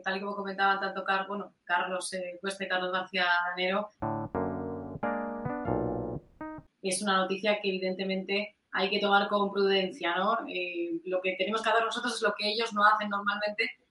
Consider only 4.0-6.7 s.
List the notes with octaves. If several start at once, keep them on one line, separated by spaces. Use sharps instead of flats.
A2 D3
F#2 D3 A#3
G#3 A#3 D4 G#4 A#4 D5
B3 D4
B1 A#2 A4 F5
D#4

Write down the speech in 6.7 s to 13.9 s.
es una noticia que evidentemente hay que tomar con prudencia, ¿no? Eh, lo que tenemos que hacer nosotros es lo que ellos no hacen normalmente,